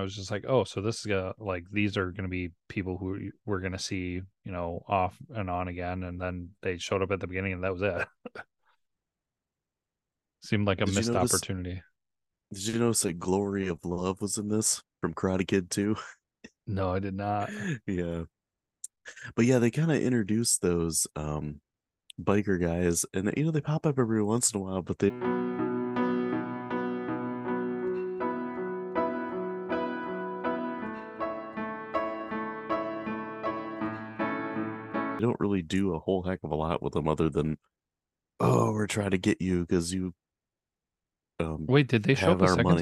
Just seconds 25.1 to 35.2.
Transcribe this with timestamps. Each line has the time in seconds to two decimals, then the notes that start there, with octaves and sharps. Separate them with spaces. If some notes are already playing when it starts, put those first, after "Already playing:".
Already playing: B2
25.21 F#3 B3
25.59 B2
25.96 F#3 B3
26.32 B2
26.70 F#3 B3
27.08 B2
27.45 F#3 B3
27.82 F#3
28.20 B3 E4 B4 E5
28.57 F#3
28.95 B3 E4 B4 E5
29.32 F#3
29.69 B3 E4 B4 E5
30.07 F#3
30.44 B3 E4 B4 E5
30.82 A3
31.19 E4 C#5 E5
31.57 A3
31.94 E4 C#5 E5
32.31 A3
32.70 E4 C#5 E5
33.06 A3
33.43 E4 C#5 E5
33.81 A2
34.19 A3 C#4 E4 A4
34.56 A2
34.94 A3 C#4 E4 A4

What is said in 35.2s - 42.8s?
don't really do a whole heck of a lot with them other than oh, we're trying to get you because you um Wait, did they show up a second money.